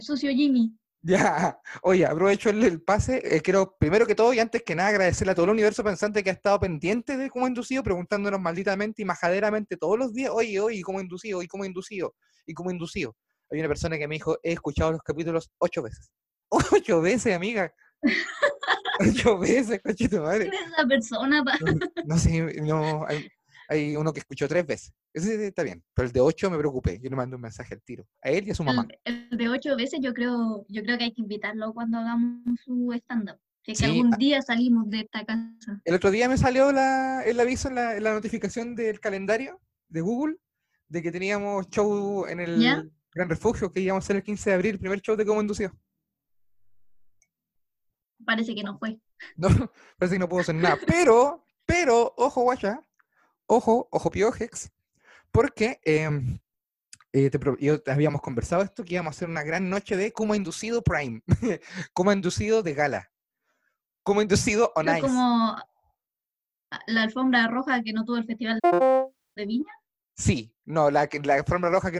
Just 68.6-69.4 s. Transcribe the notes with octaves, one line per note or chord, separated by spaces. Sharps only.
F4
F3
C4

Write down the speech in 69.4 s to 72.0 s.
de Viña. Sí, no, la, la forma roja que